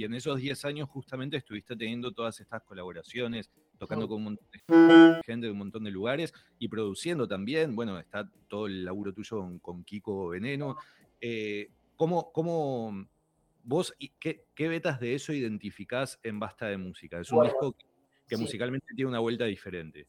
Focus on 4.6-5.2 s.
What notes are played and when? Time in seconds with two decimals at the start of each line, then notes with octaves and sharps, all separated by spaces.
4.71 E3
4.89 E3